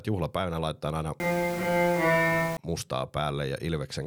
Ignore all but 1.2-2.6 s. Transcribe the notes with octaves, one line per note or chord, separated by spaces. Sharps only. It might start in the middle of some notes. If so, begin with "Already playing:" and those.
Already playing: F3
F3
E3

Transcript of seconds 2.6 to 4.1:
mustaa päälle ja Ilveksen